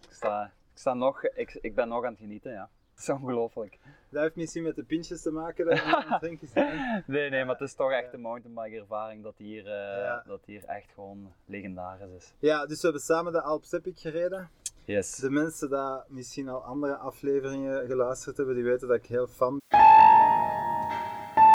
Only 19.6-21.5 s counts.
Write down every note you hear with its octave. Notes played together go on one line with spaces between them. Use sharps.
G#5
A5
A#5
A5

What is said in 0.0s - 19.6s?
Ik, sta, ik, sta nog, ik, ik ben nog aan het genieten. Ja. Het is ongelooflijk. Dat heeft misschien met de pintjes te maken dat we aan het drinken zijn. Nee, nee, maar het is toch echt een mountainbike ervaring dat hier, eh, Ja. dat hier echt gewoon legendarisch is. Ja, dus we hebben samen de Alps Epic gereden. Yes. De mensen die misschien al andere afleveringen geluisterd hebben, die weten dat ik heel fan